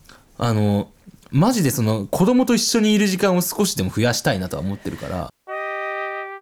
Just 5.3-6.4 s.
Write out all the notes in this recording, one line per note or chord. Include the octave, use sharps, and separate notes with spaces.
G4 D#5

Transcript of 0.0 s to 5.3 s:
あの、マジでその子供と一緒にいる時間を少しでも増やしたいなとは思ってるから。